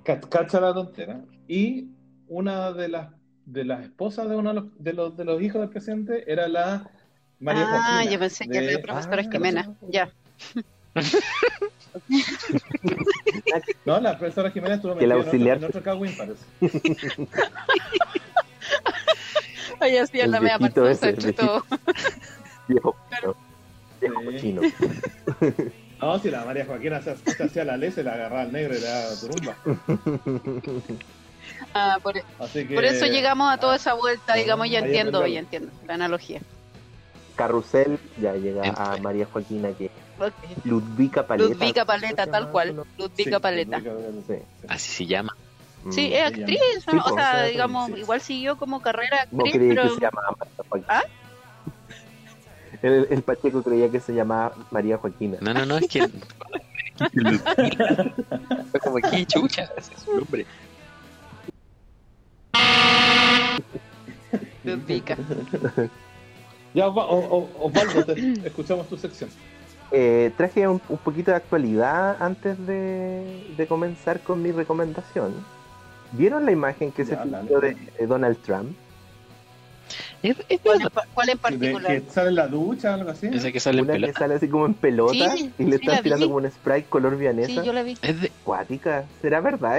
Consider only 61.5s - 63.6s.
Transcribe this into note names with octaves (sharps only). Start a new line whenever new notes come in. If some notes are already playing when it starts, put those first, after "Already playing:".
A#3 B3